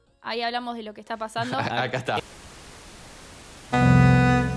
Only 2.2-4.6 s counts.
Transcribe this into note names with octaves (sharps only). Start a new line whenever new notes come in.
C2 F2 B3